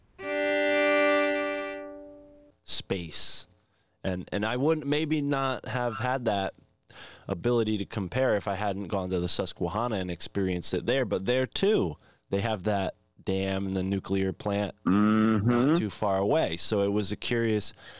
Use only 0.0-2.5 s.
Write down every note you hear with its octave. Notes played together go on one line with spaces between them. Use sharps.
D4 G4